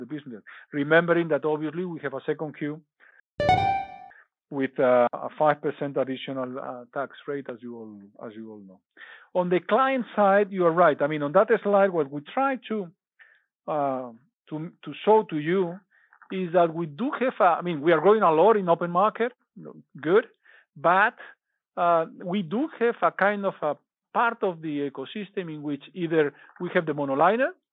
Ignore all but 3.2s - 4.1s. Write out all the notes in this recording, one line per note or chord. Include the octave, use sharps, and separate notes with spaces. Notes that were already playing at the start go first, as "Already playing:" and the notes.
D5
F#5
G5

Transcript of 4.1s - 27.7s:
with uh, a 5% additional uh, tax rate, as you all as you all know. On the client side, you are right. I mean, on that slide, what we try to uh, show to you is that we do have a, I mean, we are growing a lot in open market, good, but uh, we do have a kind of a part of the ecosystem in which either we have the monoliner,